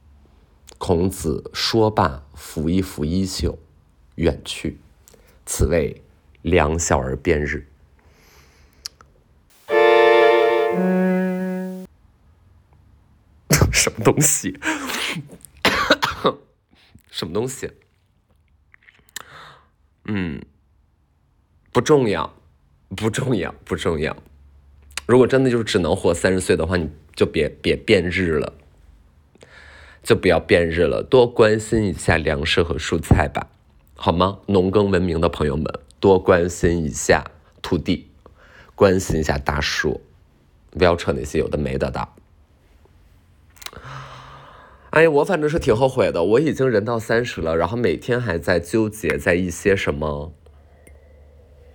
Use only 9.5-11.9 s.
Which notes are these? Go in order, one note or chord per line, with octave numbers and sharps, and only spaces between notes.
F4 A4 A#4 D5
F#3